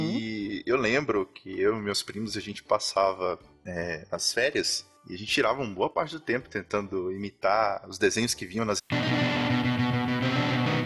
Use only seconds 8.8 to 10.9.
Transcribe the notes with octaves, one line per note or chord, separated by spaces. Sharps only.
B2 D4
B2 D#4
D4
B2
B2
B2
B2
B2
B2
B2
B2 C4
B2 D4
B2 C4
D#3 B3